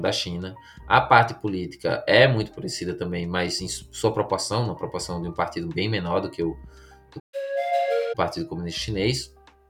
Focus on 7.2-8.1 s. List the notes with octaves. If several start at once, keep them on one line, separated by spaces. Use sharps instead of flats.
C#5
F5
C#5
A#4